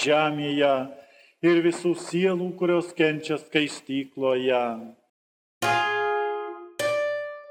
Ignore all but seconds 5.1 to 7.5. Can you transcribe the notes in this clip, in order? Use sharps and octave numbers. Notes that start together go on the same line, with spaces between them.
F4 G#4
D5